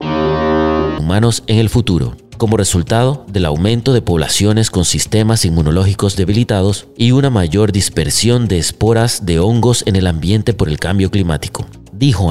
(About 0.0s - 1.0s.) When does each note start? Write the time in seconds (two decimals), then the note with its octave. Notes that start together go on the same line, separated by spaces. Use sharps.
0.01 D#2 D#3
0.28 D#2